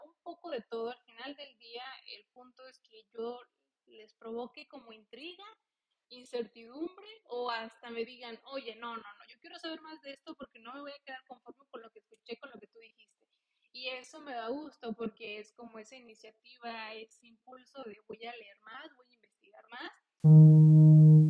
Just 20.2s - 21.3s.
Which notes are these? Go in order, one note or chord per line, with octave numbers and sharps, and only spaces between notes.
D#3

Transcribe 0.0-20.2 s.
un poco de todo. Al final del día, el punto es que yo les provoque como intriga, incertidumbre o hasta me digan, oye, no, no, no, yo quiero saber más de esto porque no me voy a quedar conforme con lo que escuché, con lo que tú dijiste. Y eso me da gusto porque es como esa iniciativa, ese impulso de voy a leer más, voy a investigar más